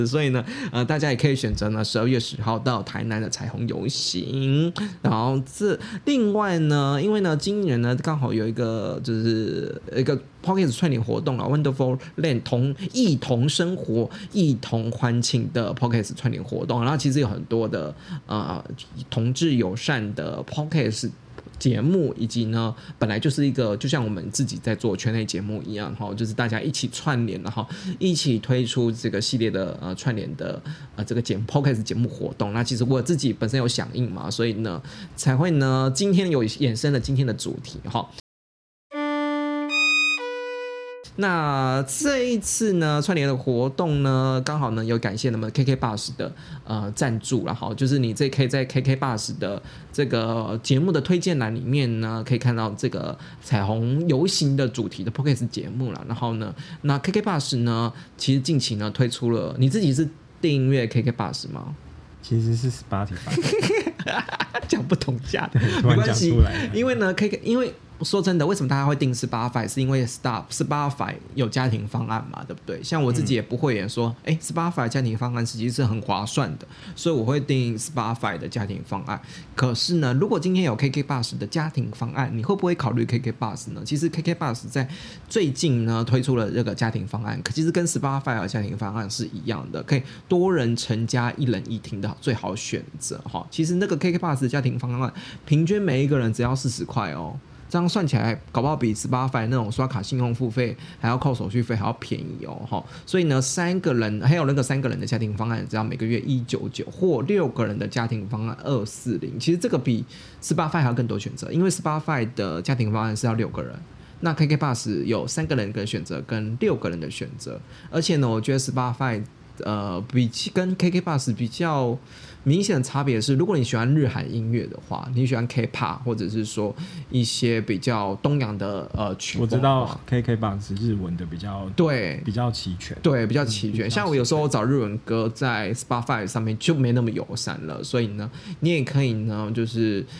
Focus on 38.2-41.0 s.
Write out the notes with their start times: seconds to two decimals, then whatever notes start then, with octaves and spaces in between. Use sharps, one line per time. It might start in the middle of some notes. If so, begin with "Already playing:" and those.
38.93 D4
39.71 D#6
40.20 B4